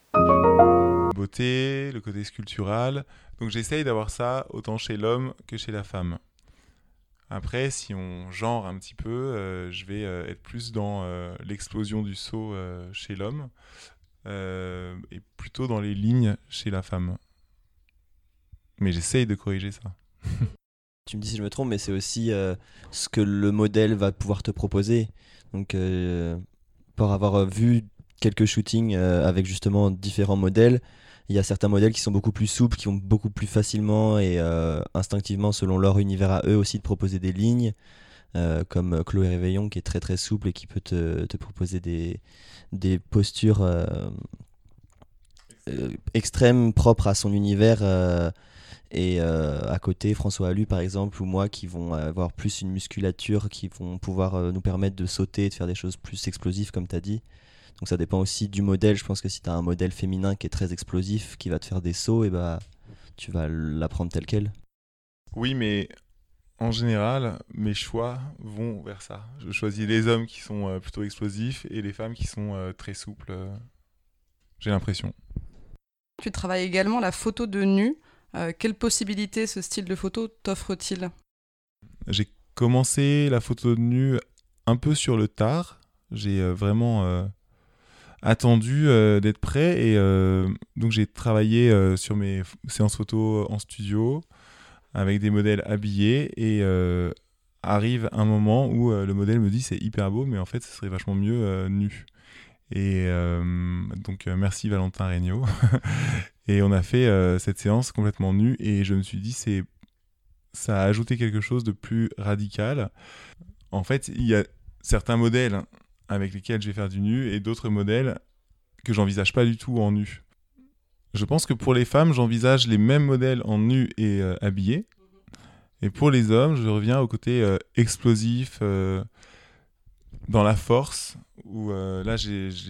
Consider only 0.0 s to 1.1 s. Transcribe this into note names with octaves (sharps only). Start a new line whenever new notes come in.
F2 F3 G#3 D#5 D#6
C#5 C#6
A#4 A#5
F4 F5